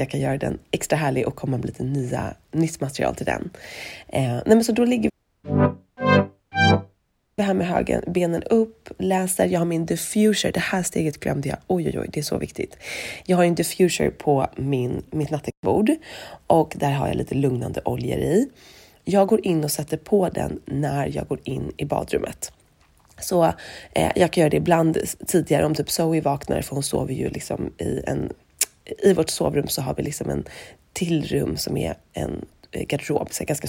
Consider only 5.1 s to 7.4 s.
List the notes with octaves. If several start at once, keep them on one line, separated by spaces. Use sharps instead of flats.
F#2 D3 G3 B3
G2 D3 G3 B3 C5
G2 E3 A3 G5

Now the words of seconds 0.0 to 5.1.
jag kan göra den extra härlig och komma med lite nya, nytt material till den. Eh, nej men så då ligger